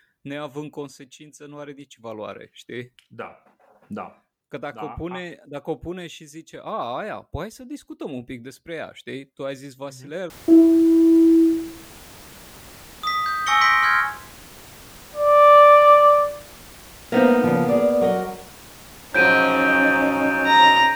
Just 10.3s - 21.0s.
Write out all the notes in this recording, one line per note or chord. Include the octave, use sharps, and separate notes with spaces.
E4
D#6 B6
G6
G#5 C#6 E6 A#6 C#7 G7
C6 G6 A#6 B6 D7
C6 F6 G6 G#6
D5
A#3 B3 D#4 C5 E5
C#3 F3
G#4 D5
F#3 A#4 D#5
G#2 F3 F#3 C#4 D#4 G6 D7 D#7
A#5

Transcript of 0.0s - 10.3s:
neavând consecință, nu are nici valoare, știi? Da, da. Că dacă, da. o pune, dacă o pune și zice, a, aia, păi hai să discutăm un pic despre ea, știi? Tu ai zis Vasile, mm-hmm.